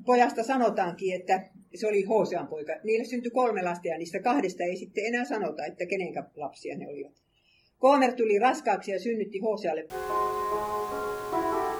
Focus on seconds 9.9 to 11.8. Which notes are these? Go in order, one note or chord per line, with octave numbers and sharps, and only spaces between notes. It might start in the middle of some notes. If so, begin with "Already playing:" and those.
Already playing: F#4 G#4 C5 D5
G#3
G#3
C#4
E4 F#4
G4 A4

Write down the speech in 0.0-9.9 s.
pojasta sanotaankin, että se oli Hosean poika. Niille syntyi kolme lasta, ja niistä kahdesta ei sitten enää sanota, että kenenkä lapsia ne olivat. Koomer tuli raskaaksi ja synnytti Hosealle